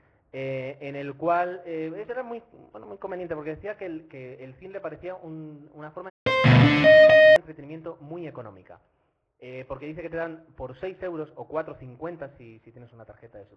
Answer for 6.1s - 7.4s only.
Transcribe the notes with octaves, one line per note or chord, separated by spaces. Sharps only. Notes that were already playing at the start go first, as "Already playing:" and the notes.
C5
D2 B2
D3 D4
D#5
D#5